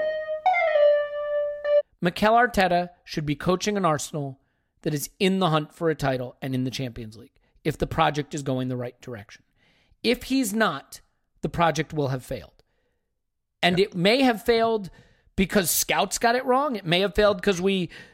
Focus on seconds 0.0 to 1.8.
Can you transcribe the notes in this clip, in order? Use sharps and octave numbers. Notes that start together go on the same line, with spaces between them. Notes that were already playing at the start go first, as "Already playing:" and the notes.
Already playing: D#5
F#5
F5
E5
D#5
D5
D5